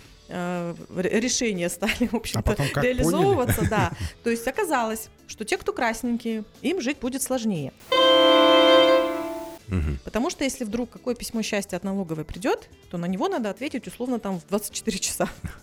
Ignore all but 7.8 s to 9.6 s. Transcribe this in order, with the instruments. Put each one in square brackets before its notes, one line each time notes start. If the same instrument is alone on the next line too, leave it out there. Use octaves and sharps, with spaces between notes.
[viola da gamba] D4 E4 F4 [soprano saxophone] C5